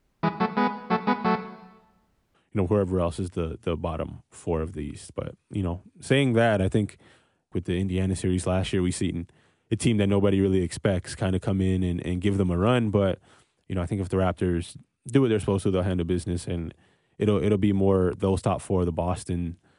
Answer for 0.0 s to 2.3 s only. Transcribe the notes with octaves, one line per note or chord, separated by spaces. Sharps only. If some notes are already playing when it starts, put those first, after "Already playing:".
E3 G#3
F#3 A3
G#3 B3
F#3 A3
G#3 B3
F#3 A3